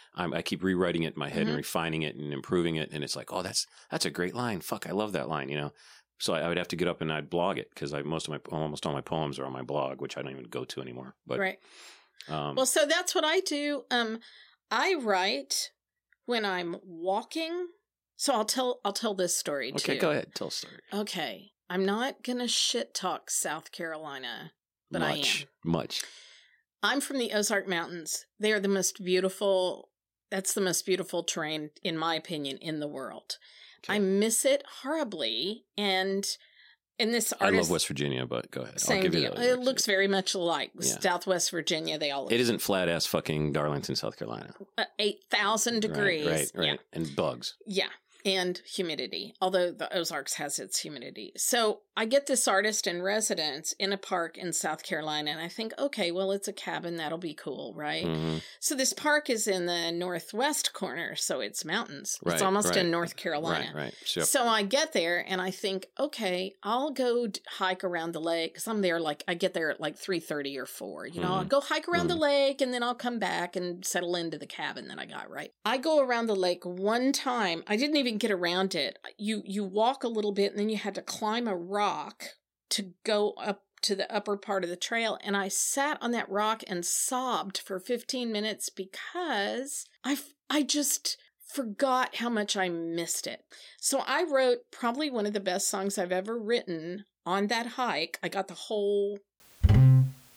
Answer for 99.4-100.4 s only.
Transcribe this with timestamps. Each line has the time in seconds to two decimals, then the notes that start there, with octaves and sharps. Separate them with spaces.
99.63 F2
99.69 G#2
99.74 C3